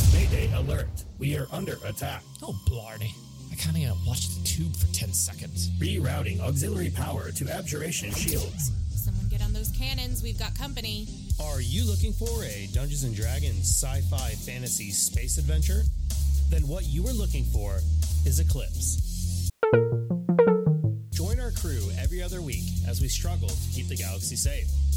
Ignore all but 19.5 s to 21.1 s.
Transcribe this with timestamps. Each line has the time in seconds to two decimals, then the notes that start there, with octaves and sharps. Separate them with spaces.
19.63 A4
19.73 A#2 A#4
19.92 A#2
20.10 F3
20.29 F3
20.39 A#4
20.47 F#3 A4
20.66 D#3
20.84 A2